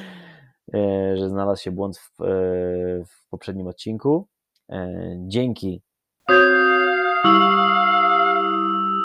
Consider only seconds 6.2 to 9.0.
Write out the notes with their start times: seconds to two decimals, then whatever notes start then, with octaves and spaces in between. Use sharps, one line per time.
6.29 C4 F#4 C#5 F5 D#6 G6 G#6
7.24 G3 E4 G4 C#6 E6 F#7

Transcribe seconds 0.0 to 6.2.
że znalazł się błąd w, w poprzednim odcinku. Dzięki